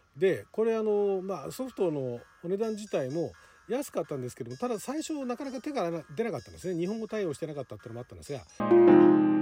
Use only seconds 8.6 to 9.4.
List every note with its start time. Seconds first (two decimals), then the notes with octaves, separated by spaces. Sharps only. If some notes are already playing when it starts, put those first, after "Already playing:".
Already playing: A#2 G#3 D#4 C5
8.71 F4
8.87 C3 F3 G#3 C4 D#4